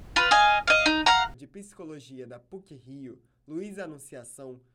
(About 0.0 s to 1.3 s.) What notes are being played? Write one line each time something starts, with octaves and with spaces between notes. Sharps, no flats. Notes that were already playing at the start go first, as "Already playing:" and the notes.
F4 B4
D#5 F5 G#5
D#5 F5
D#4
F5 F#5 A#5